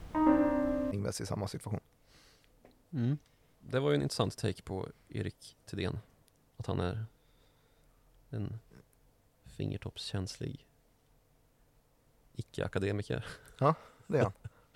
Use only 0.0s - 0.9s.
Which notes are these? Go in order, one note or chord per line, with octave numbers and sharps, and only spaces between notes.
D#4
C4 D4